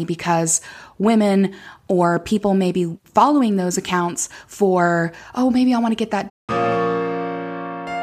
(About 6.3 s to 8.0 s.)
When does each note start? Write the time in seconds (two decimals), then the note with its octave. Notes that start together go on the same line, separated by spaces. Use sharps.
6.49 A#2 F3 A#3 C#4 D#6
6.72 C#6
7.87 F5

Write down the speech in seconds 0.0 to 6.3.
because women or people may be following those accounts for oh maybe I want to get that